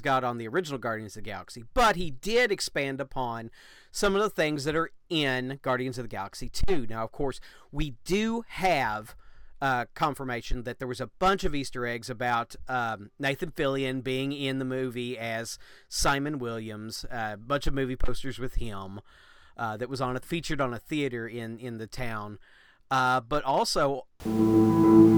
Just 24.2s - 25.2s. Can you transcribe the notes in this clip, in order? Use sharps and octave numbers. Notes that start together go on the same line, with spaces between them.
A2
A2
A2
E3
A2
E3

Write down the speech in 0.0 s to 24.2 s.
got on the original Guardians of the Galaxy, but he did expand upon some of the things that are in Guardians of the Galaxy 2. Now, of course, we do have uh, confirmation that there was a bunch of Easter eggs about um, Nathan Fillion being in the movie as Simon Williams. A bunch of movie posters with him uh, that was on a, featured on a theater in in the town, uh, but also